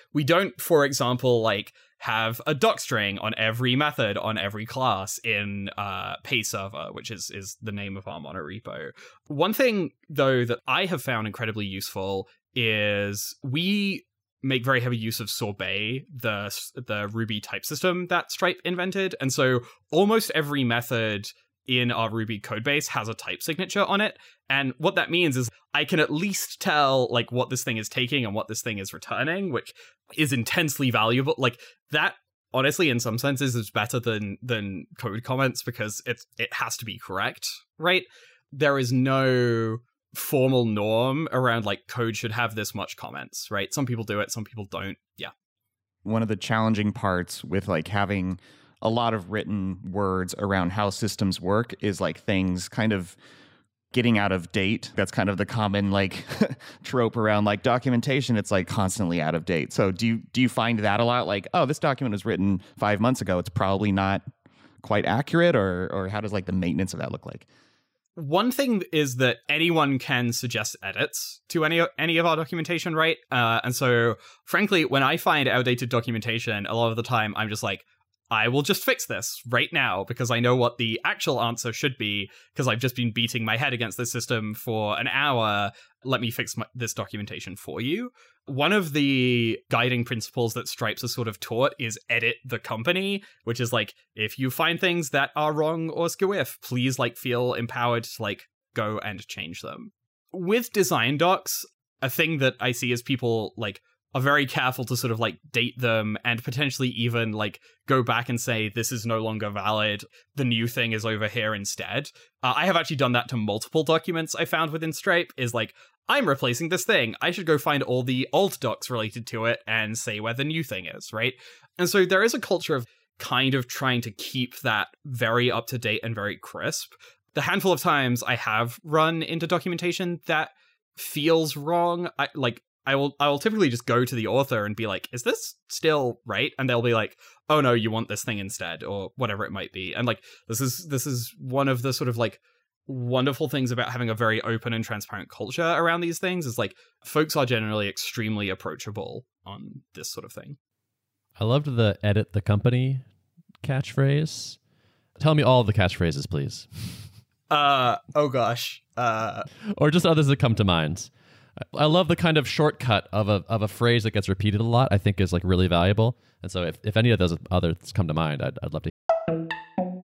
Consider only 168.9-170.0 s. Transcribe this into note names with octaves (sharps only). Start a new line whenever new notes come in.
E5
E3
A5
F#3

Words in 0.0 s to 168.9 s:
We don't, for example, like have a doc string on every method on every class in uh, payserver, which is is the name of our monorepo. One thing though that I have found incredibly useful is we make very heavy use of sorbet, the the Ruby type system that Stripe invented, and so almost every method in our Ruby codebase has a type signature on it. And what that means is I can at least tell like what this thing is taking and what this thing is returning, which is intensely valuable. Like that honestly in some senses is better than than code comments because it's it has to be correct, right? There is no formal norm around like code should have this much comments, right? Some people do it, some people don't. Yeah. One of the challenging parts with like having a lot of written words around how systems work is like things kind of getting out of date. That's kind of the common like trope around like documentation. It's like constantly out of date. So do you do you find that a lot? Like, oh, this document was written five months ago. It's probably not quite accurate, or or how does like the maintenance of that look like? One thing is that anyone can suggest edits to any any of our documentation, right? Uh, and so, frankly, when I find outdated documentation, a lot of the time I'm just like, I will just fix this right now because I know what the actual answer should be because I've just been beating my head against this system for an hour. Let me fix my, this documentation for you. One of the guiding principles that Stripes has sort of taught is edit the company, which is like if you find things that are wrong or squiff, please like feel empowered to like go and change them. With design docs, a thing that I see is people like are very careful to sort of like date them and potentially even like go back and say this is no longer valid. The new thing is over here instead. Uh, i have actually done that to multiple documents i found within stripe is like i'm replacing this thing. I should go find all the old docs related to it and say where the new thing is right? And so there is a culture of kind of trying to keep that very up to date and very crisp. The handful of times i have run into documentation that feels wrong I, like I will I will typically just go to the author and be like, "Is this still right?" And they'll be like, "Oh no, you want this thing instead," or whatever it might be. And like this is this is one of the sort of like wonderful things about having a very open and transparent culture around these things is like folks are generally extremely approachable on this sort of thing. I loved the edit the company catchphrase. Tell me all the catchphrases, please. Uh oh gosh. Uh or just others that come to mind. I love the kind of shortcut of a of a phrase that gets repeated a lot. I think is like really valuable. And so if, if any of those others come to mind, I'd I'd love to